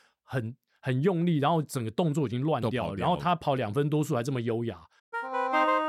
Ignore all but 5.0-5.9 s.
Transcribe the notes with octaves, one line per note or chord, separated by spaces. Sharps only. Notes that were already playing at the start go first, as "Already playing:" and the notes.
A#4
C4
B4
D#4 C5
C5